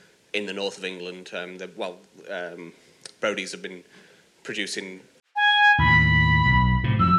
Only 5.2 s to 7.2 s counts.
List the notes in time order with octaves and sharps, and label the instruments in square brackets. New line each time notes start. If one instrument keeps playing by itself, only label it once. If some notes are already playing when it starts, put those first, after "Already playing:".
[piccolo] G#5
[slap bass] D#2 A2 [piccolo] B5
[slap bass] B1
A2 C3
[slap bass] F2 F#3 [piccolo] E6